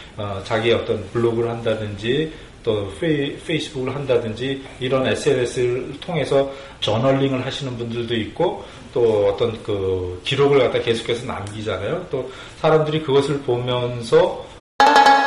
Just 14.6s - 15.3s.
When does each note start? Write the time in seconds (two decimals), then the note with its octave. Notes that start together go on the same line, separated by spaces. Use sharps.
14.80 C#4
14.86 D4
14.96 C#4
15.06 C#4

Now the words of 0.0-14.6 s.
어, 자기 어떤 블로그를 한다든지 또 페이, 페이스북을 한다든지 이런 SNS를 통해서 저널링을 하시는 분들도 있고 또 어떤 그 기록을 갖다 계속해서 남기잖아요. 또 사람들이 그것을 보면서